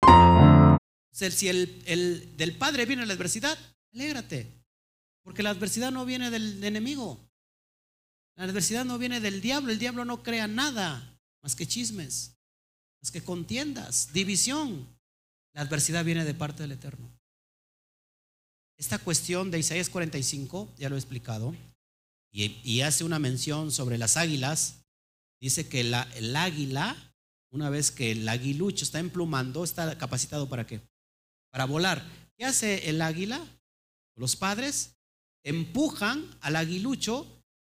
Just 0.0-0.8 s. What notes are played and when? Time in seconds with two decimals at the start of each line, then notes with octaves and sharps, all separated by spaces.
0.03 C6
0.08 F2 A#5
0.36 D3 A3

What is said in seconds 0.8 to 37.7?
si el, del Padre viene la adversidad, alégrate. Porque la adversidad no viene del enemigo. La adversidad no viene del diablo. El diablo no crea nada. más que chismes, más que contiendas, división. La adversidad viene de parte del Eterno. Esta cuestión de Isaías 45, ya lo he explicado, y, hace una mención sobre las águilas. Dice que el águila, una vez que el aguilucho está emplumando, está capacitado para qué? Para volar. ¿Qué hace el águila? Los padres empujan al aguilucho